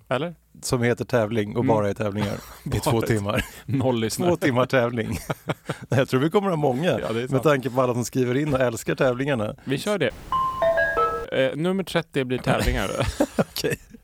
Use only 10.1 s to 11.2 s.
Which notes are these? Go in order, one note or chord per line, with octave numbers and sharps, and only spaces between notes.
C6
E5
D5
A#4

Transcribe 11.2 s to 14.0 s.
Eh, nummer 30 blir tävlingar. Okej.